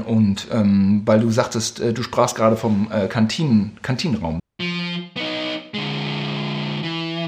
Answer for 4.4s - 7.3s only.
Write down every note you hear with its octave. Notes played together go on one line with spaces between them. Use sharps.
F3
B3 D#4
D3 G#3
E3